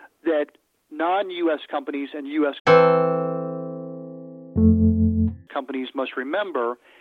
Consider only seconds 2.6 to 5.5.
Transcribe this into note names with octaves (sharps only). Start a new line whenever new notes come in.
E3 C4 A4
F2 A3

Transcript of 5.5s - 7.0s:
companies must remember